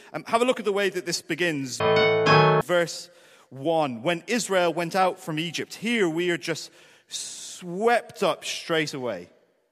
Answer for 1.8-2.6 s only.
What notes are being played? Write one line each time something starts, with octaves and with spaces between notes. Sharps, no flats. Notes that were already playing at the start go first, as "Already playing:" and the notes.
Already playing: A2 E3 A3 D#5
F#5
D#3 F#3 A3 G#5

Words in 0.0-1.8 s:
Um, have a look at the way that this begins.